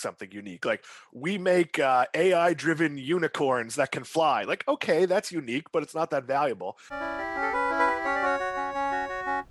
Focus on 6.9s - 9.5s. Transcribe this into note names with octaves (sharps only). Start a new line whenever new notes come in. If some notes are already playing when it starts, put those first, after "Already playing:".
Already playing: C#4 D5
E4
G4
C#4
A4
C#4 B4
E4
B4
G4
C#4 C#5
D5
F#4 C#5
F#4
C#4
C#4
F#4
F#4
C#4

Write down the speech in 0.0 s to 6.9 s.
something unique. Like we make uh, AI-driven unicorns that can fly. Like, okay, that's unique, but it's not that valuable.